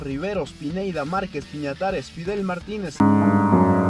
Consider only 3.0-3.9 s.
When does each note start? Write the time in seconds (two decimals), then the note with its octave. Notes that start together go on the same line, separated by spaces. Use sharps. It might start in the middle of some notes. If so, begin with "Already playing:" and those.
Already playing: G#2 D3 C#4
3.22 G2
3.52 F#2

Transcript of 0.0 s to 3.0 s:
Riveros, Pineida Márquez, Piñatares, Fidel Martínez,